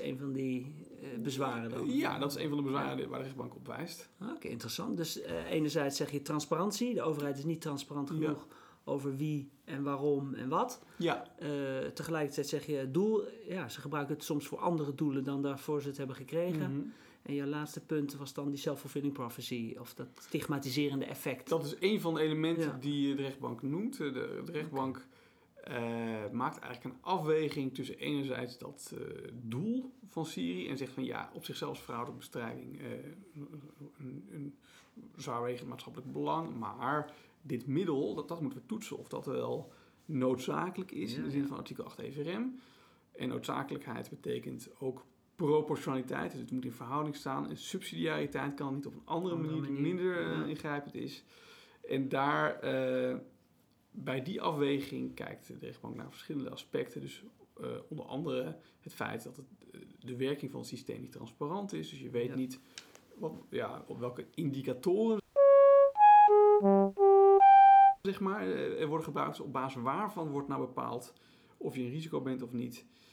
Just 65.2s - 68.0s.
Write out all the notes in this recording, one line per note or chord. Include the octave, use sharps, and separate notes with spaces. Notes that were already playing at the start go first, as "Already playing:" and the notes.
C#5
G#5
G#4
G3
G4
G5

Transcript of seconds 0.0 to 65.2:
een van die uh, bezwaren dan? ja, dat is een van de bezwaren waar de rechtbank op wijst. Oké, interessant. Dus enerzijds zeg je transparantie. De overheid is niet transparant genoeg over wie en waarom en wat. Ja. Uh, tegelijkertijd zeg je doel, ja, ze gebruiken het soms voor andere doelen dan daarvoor ze het hebben gekregen. Mm -hmm. En je laatste punt was dan die self-fulfilling prophecy, of dat stigmatiserende effect. Dat is een van de elementen die de rechtbank noemt. De, de rechtbank uh, maakt eigenlijk een afweging tussen enerzijds dat uh, doel van Syrië en zegt van ja, op zichzelf is fraudebestrijding een, een zwaarwegend maatschappelijk belang, maar dit middel, dat, dat moeten we toetsen of dat wel noodzakelijk is in de zin van artikel 8 EVRM. En noodzakelijkheid betekent ook proportionaliteit, dus het moet in verhouding staan. En subsidiariteit kan niet op een andere, manier, minder uh, ingrijpend is. En daar, uh, bij die afweging kijkt de rechtbank naar verschillende aspecten. Dus uh, onder andere het feit dat het, de werking van het systeem niet transparant is. Dus je weet ja. niet wat, ja, op welke indicatoren